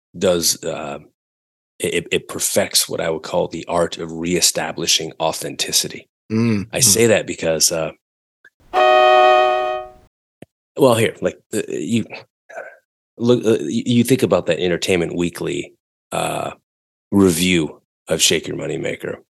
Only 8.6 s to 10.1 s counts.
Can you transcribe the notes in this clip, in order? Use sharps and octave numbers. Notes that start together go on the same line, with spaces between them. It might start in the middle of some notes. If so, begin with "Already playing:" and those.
F#4 D#5